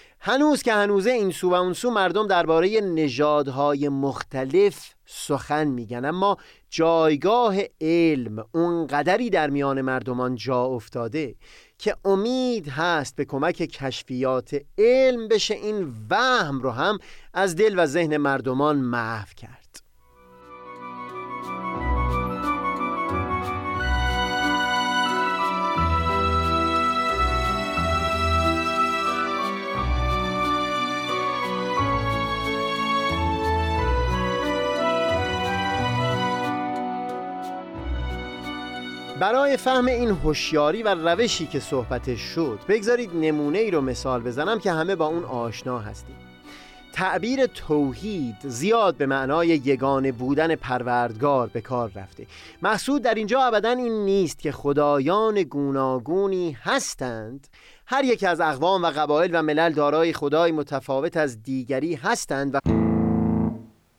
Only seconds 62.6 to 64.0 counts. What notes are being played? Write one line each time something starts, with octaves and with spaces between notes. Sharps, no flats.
E2 A2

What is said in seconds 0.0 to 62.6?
هنوز که هنوزه این سو و اون سو مردم درباره نژادهای مختلف سخن میگن اما جایگاه علم اونقدری در میان مردمان جا افتاده که امید هست به کمک کشفیات علم بشه این وهم رو هم از دل و ذهن مردمان محو کرد. برای فهم این هوشیاری و روشی که صحبتش شد بگذارید نمونه ای رو مثال بزنم که همه با اون آشنا هستیم. تعبیر توحید زیاد به معنای یگانه بودن پروردگار به کار رفته. محسود در اینجا ابدا این نیست که خدایان گوناگونی هستند. هر یک از اقوام و قبایل و ملل دارای خدای متفاوت از دیگری هستند و